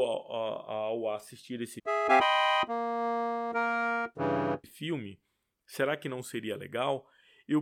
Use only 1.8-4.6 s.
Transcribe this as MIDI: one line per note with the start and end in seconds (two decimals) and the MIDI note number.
1.86 2.07 68
1.86 2.07 76
2.09 2.19 60
2.09 2.19 67
2.09 2.19 76
2.09 2.19 77
2.09 2.19 80
2.21 2.62 75
2.21 2.62 79
2.21 2.62 83
2.21 2.62 84
2.21 2.62 87
2.68 3.51 58
3.54 4.05 58
3.54 4.05 70
4.18 4.54 43
4.18 4.54 49
4.18 4.54 52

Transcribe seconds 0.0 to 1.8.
ao, ao assistir esse